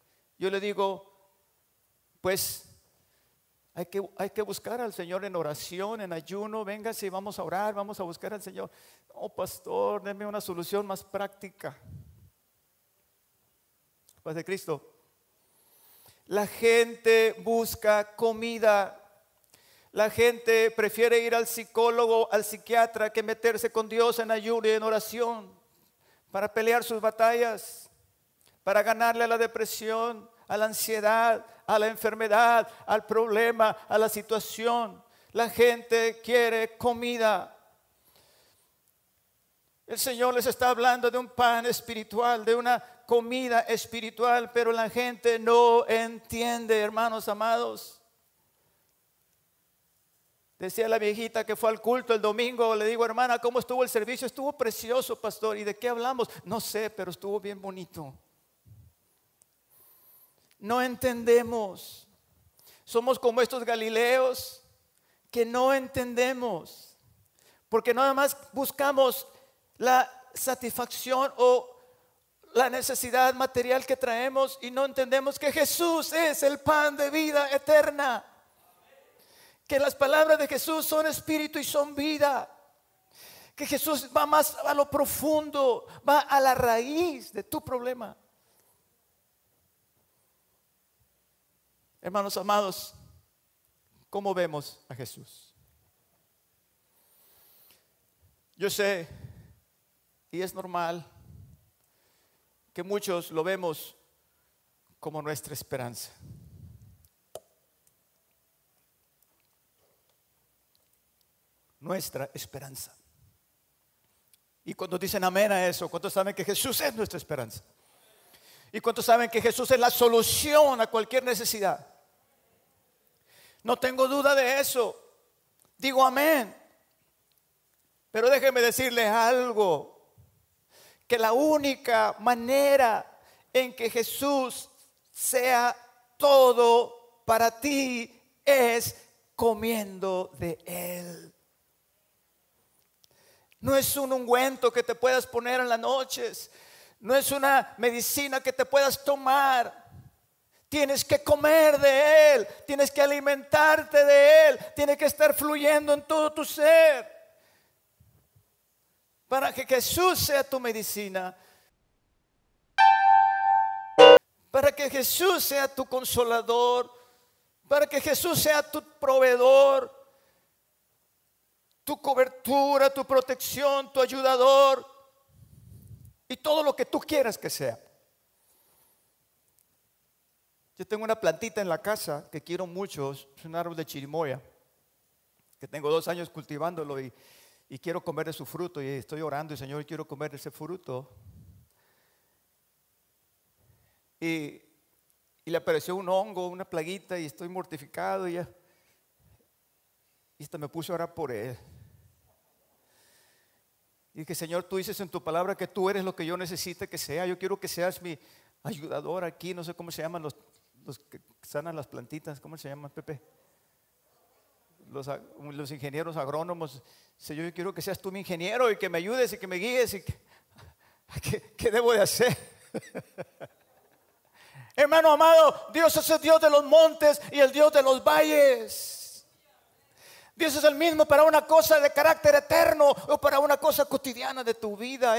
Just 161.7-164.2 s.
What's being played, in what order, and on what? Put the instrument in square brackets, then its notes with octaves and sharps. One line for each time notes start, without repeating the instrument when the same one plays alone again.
[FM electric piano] G5 A5
[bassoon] D#3 [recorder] B4 [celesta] C#5 F7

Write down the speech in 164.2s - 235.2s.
para que Jesús sea tu consolador, para que Jesús sea tu proveedor, tu cobertura, tu protección, tu ayudador y todo lo que tú quieras que sea. Yo tengo una plantita en la casa que quiero mucho, es un árbol de chirimoya, que tengo dos años cultivándolo y, quiero comer de su fruto y estoy orando y Señor, quiero comer de ese fruto. Y, le apareció un hongo, una plaguita y estoy mortificado y ya. Y hasta me puse a orar por él. Y dije, Señor, tú dices en tu palabra que tú eres lo que yo necesite que sea. Yo quiero que seas mi ayudador aquí. No sé cómo se llaman los, los que sanan las plantitas. ¿Cómo se llaman, Pepe? Los, los ingenieros agrónomos. Señor, yo quiero que seas tú mi ingeniero y que me ayudes y que me guíes. Y que, ¿qué, ¿Qué debo de hacer? Hermano amado, Dios es el Dios de los montes y el Dios de los valles. Dios es el mismo para una cosa de carácter eterno o para una cosa cotidiana de tu vida.